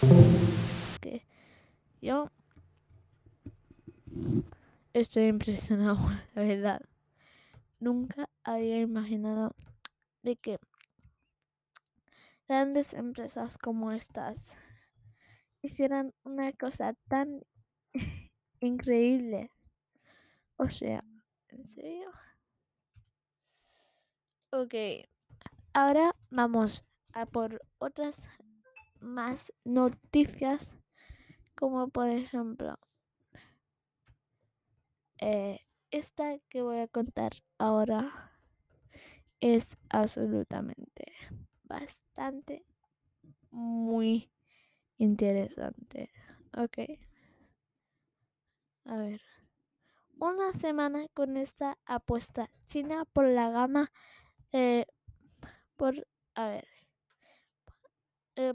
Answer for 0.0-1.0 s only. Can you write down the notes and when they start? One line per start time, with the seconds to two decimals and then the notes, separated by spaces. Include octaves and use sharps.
0.03 C3
0.11 F3
0.19 A2